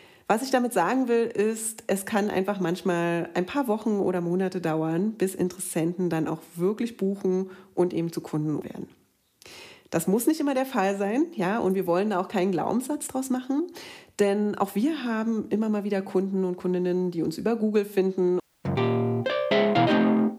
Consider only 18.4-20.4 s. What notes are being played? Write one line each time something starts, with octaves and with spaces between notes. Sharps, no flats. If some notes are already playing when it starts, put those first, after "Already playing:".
C#2 F#2
A#2 G4
C5 D5
G#3 G#4 C5 E5
B2 E3 E4 D5 F5
A3 C4 D4 D#4 G4 D#5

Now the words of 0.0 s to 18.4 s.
Was ich damit sagen will, ist, es kann einfach manchmal ein paar Wochen oder Monate dauern, bis Interessenten dann auch wirklich buchen und eben zu Kunden werden. Das muss nicht immer der Fall sein, ja, und wir wollen da auch keinen Glaubenssatz draus machen, denn auch wir haben immer mal wieder Kunden und Kundinnen, die uns über Google finden